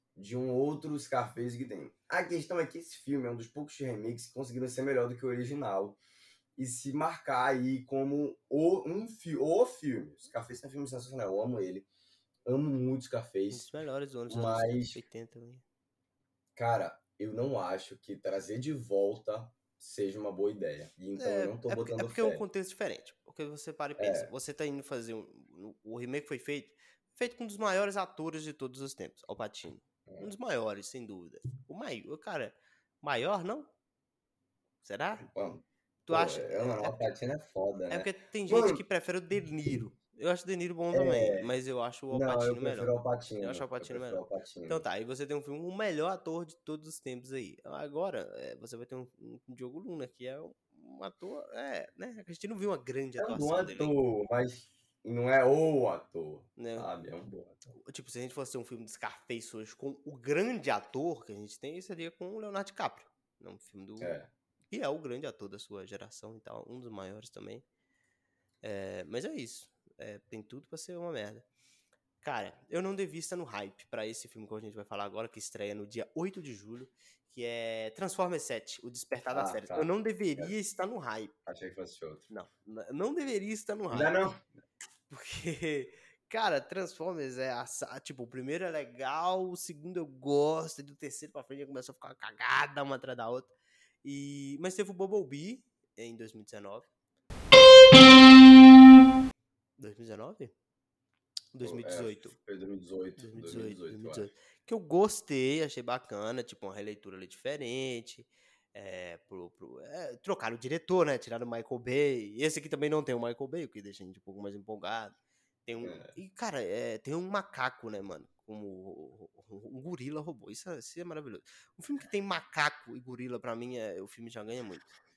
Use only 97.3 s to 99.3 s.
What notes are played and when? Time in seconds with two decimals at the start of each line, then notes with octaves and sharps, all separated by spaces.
97.54 C5
97.94 C4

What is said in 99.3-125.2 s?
2019? 2018. Foi 2018. 2018, 2018, eu 2018. Que eu gostei, achei bacana, tipo, uma releitura ali diferente. É, pro, pro, é, trocaram o diretor, né? Tiraram o Michael Bay. Esse aqui também não tem o Michael Bay, o que deixa a gente um pouco mais empolgado. Tem um, É. E, cara, é, tem um macaco, né, mano? Como um gorila robô. Isso, é- isso é maravilhoso. Um filme que tem macaco e gorila, pra mim, é, o filme já ganha muito.